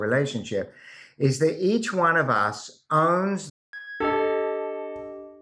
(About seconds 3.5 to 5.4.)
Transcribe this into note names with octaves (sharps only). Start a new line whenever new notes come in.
G#6
D4 G4 A4 D#5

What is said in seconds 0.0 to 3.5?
relationship, is that each one of us owns